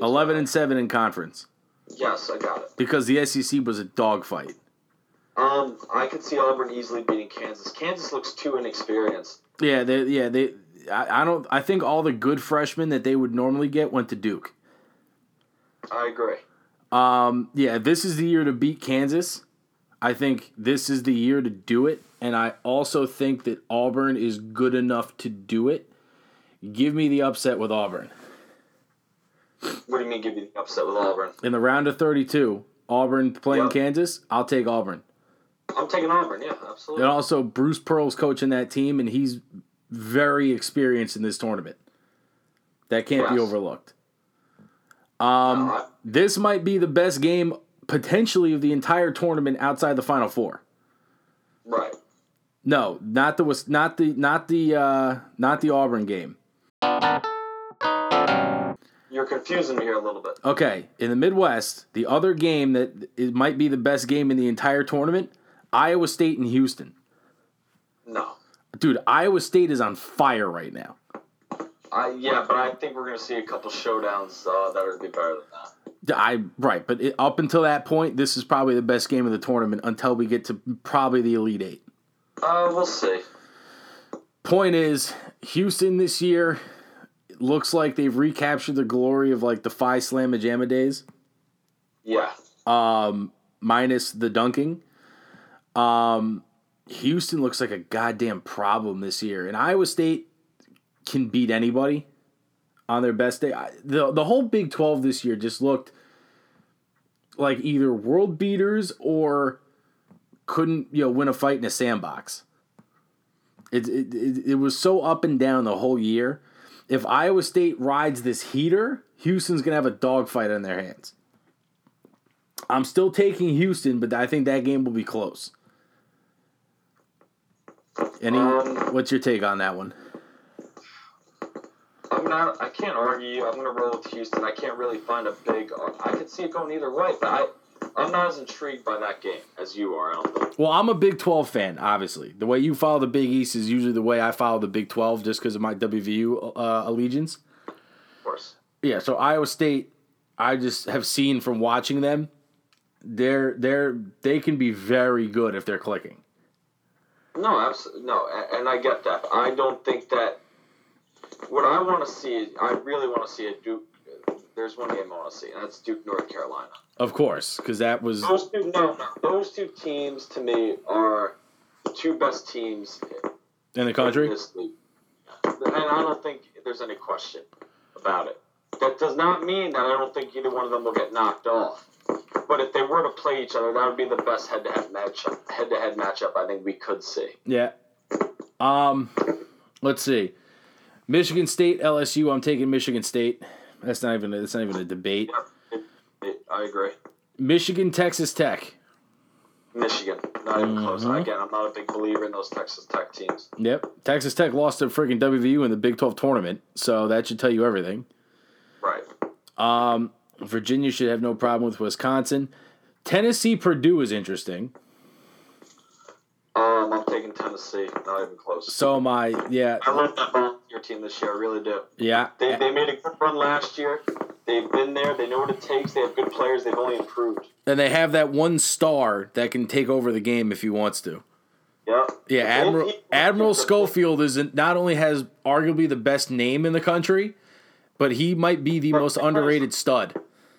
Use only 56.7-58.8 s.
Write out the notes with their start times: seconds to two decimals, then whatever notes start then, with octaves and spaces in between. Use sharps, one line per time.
56.82 B3 D4 F4
57.01 G#1 B3 D4 A#4 B4 A5
57.24 A4
57.81 D#4 B4 C#5
58.11 F3 B3 C#4 A4 D5 E5
58.27 G#1 B2 F#3 G3 C#4 F5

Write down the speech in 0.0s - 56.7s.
eleven and seven in conference Yes, I got it. because the SEC was a dogfight. Um, I could see Auburn easily beating Kansas. Kansas looks too inexperienced. Yeah, they yeah they. I, I don't. I think all the good freshmen that they would normally get went to Duke. I agree. Um, yeah, this is the year to beat Kansas. I think this is the year to do it, and I also think that Auburn is good enough to do it. Give me the upset with Auburn What do you mean? Give you the upset with Auburn? in the round of thirty-two. Auburn playing Yep. Kansas. I'll take Auburn. I'm taking Auburn. Yeah, absolutely. And also, Bruce Pearl's coaching that team, and he's very experienced in this tournament. That can't be overlooked. Um, This might be the best game potentially of the entire tournament outside the Final Four. right. No, not the was not the not the uh, not the Auburn game.